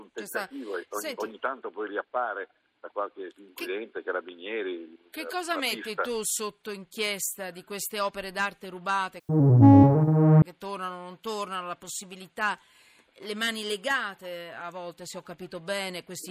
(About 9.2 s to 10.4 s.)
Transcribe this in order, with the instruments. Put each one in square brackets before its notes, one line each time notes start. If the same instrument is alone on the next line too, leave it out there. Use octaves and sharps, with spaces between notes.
[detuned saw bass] D#3
C#3
B2
[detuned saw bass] A2 [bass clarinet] C#4
[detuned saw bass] G#2
C#3
D#3
D#3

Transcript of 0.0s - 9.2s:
un tentativo e ogni, ogni tanto poi riappare da qualche inquirente, carabinieri. Che eh, cosa metti artista. tu sotto inchiesta di queste opere d'arte rubate